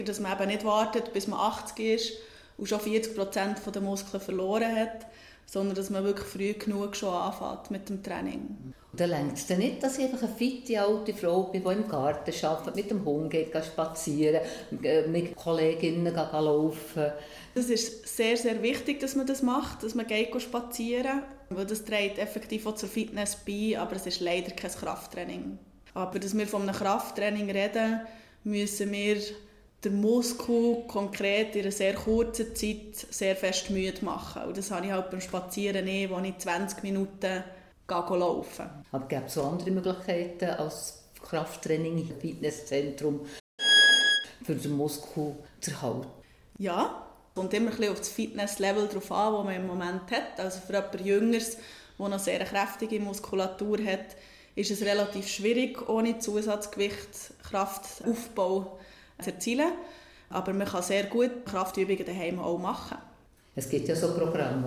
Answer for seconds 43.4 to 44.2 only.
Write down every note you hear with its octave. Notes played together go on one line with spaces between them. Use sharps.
G#6